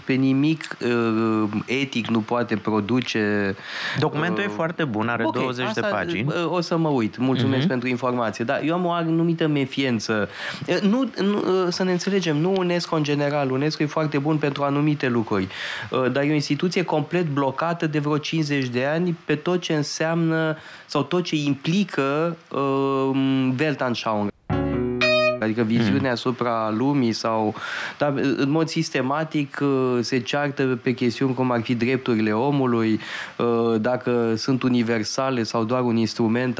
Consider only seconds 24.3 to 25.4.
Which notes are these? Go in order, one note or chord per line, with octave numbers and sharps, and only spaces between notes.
D2 C#4
B2
D#5